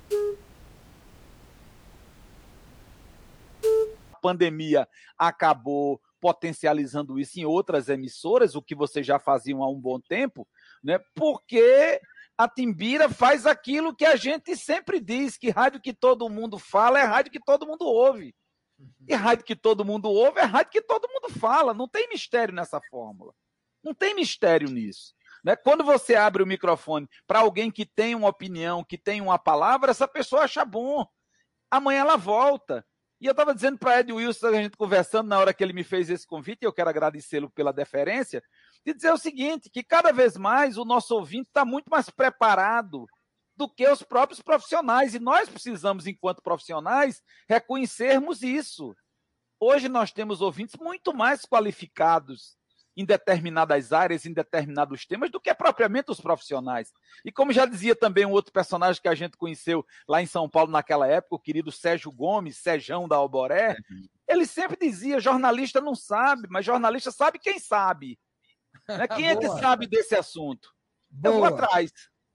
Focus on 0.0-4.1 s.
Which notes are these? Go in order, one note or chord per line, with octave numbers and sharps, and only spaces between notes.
G#4
A4